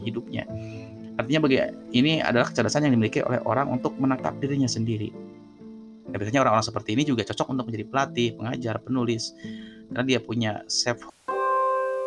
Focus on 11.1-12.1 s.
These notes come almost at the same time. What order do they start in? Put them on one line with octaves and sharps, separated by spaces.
C5 G4 D5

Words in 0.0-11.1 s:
hidupnya. Artinya bagi ini adalah kecerdasan yang dimiliki oleh orang untuk menatap dirinya sendiri. Ya, biasanya orang-orang seperti ini juga cocok untuk menjadi pelatih, pengajar, penulis, karena dia punya self